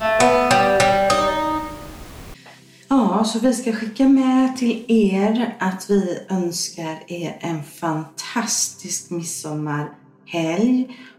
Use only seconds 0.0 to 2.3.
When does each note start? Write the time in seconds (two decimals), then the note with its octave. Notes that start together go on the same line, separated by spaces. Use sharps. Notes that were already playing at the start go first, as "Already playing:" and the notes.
Already playing: A3
0.20 B3
0.51 G3
0.80 G3
1.10 D#4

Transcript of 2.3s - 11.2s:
Ja, så vi ska skicka med till er att vi önskar er en fantastisk midsommarhelg.